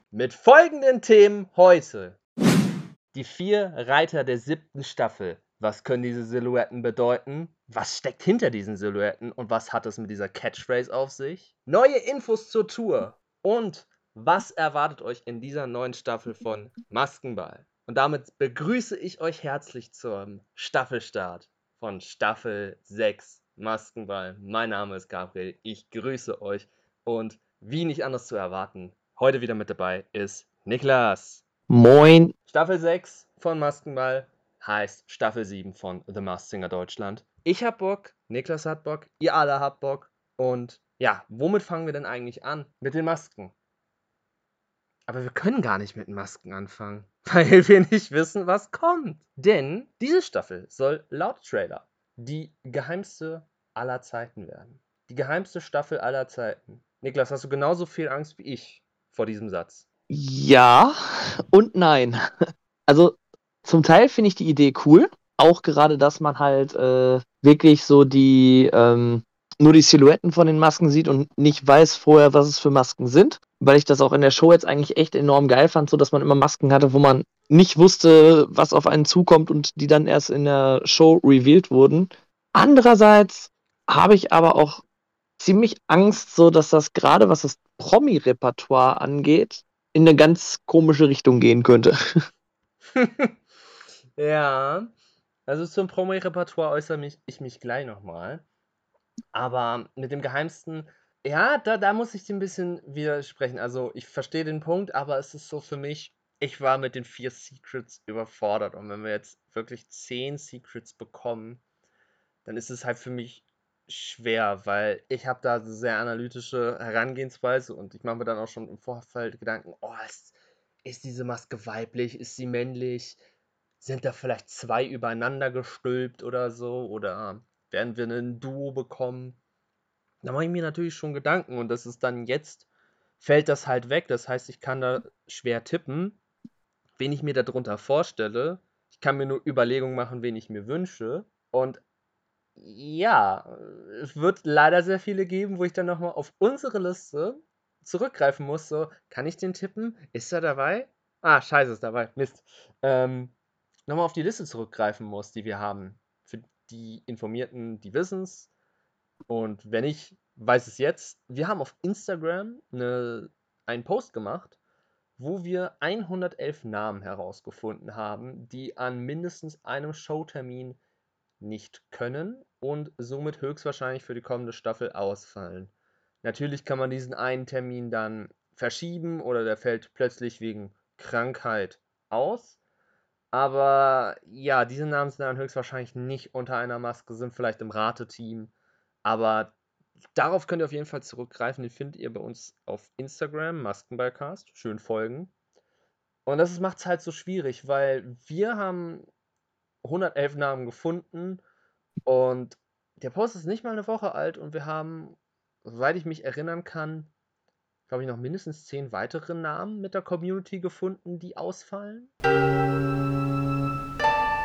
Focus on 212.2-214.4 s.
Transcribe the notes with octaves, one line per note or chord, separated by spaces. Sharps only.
C#3 G4 A#4 E6
D5 A5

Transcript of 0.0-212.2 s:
Mit folgenden Themen heute. Die vier Reiter der siebten Staffel. Was können diese Silhouetten bedeuten? Was steckt hinter diesen Silhouetten und was hat es mit dieser Catchphrase auf sich? Neue Infos zur Tour. Und was erwartet euch in dieser neuen Staffel von Maskenball? Und damit begrüße ich euch herzlich zum Staffelstart von Staffel 6 Maskenball. Mein Name ist Gabriel, ich grüße euch und wie nicht anders zu erwarten, heute wieder mit dabei ist Niklas. Moin. Staffel 6 von Maskenball heißt Staffel 7 von The Masked Singer Deutschland. Ich hab Bock, Niklas hat Bock, ihr alle habt Bock und ja, womit fangen wir denn eigentlich an? Mit den Masken. Aber wir können gar nicht mit Masken anfangen, weil wir nicht wissen, was kommt. Denn diese Staffel soll laut Trailer die geheimste aller Zeiten werden. Die geheimste Staffel aller Zeiten. Niklas, hast du genauso viel Angst wie ich vor diesem Satz? Ja und nein. Also zum Teil finde ich die Idee cool. Auch gerade, dass man halt äh, wirklich so die ähm, nur die Silhouetten von den Masken sieht und nicht weiß vorher, was es für Masken sind. Weil ich das auch in der Show jetzt eigentlich echt enorm geil fand, so dass man immer Masken hatte, wo man nicht wusste, was auf einen zukommt und die dann erst in der Show revealed wurden. Andererseits habe ich aber auch ziemlich Angst, so dass das gerade was das Promi-Repertoire angeht, in eine ganz komische Richtung gehen könnte. ja, also zum Promi-Repertoire äußere ich mich gleich nochmal. Aber mit dem Geheimsten, ja, da, da muss ich dir ein bisschen widersprechen. Also, ich verstehe den Punkt, aber es ist so für mich, ich war mit den vier Secrets überfordert. Und wenn wir jetzt wirklich zehn Secrets bekommen, dann ist es halt für mich schwer, weil ich habe da sehr analytische Herangehensweise und ich mache mir dann auch schon im Vorfeld Gedanken, oh, ist, ist diese Maske weiblich, ist sie männlich, sind da vielleicht zwei übereinander gestülpt oder so oder werden wir ein Duo bekommen? Da mache ich mir natürlich schon Gedanken und das ist dann jetzt, fällt das halt weg. Das heißt, ich kann da schwer tippen, wen ich mir darunter vorstelle. Ich kann mir nur Überlegungen machen, wen ich mir wünsche. Und ja, es wird leider sehr viele geben, wo ich dann nochmal auf unsere Liste zurückgreifen muss. So, kann ich den tippen? Ist er dabei? Ah, scheiße, ist dabei. Mist. Ähm, nochmal auf die Liste zurückgreifen muss, die wir haben die Informierten, die wissen es. Und wenn ich weiß es jetzt. Wir haben auf Instagram eine, einen Post gemacht, wo wir 111 Namen herausgefunden haben, die an mindestens einem Showtermin nicht können und somit höchstwahrscheinlich für die kommende Staffel ausfallen. Natürlich kann man diesen einen Termin dann verschieben oder der fällt plötzlich wegen Krankheit aus. Aber ja, diese Namen sind dann höchstwahrscheinlich nicht unter einer Maske, sind vielleicht im Rateteam. Aber darauf könnt ihr auf jeden Fall zurückgreifen. Den findet ihr bei uns auf Instagram, Maskenballcast. Schön folgen. Und das macht es halt so schwierig, weil wir haben 111 Namen gefunden und der Post ist nicht mal eine Woche alt und wir haben, soweit ich mich erinnern kann, glaube ich, noch mindestens 10 weitere Namen mit der Community gefunden, die ausfallen.